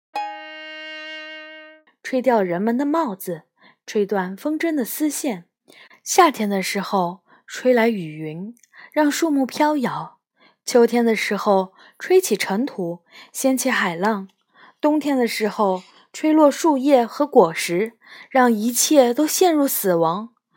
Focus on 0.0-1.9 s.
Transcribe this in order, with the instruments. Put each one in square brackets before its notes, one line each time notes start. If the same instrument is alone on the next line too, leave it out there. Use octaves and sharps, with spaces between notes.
[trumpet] D#4 [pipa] G#5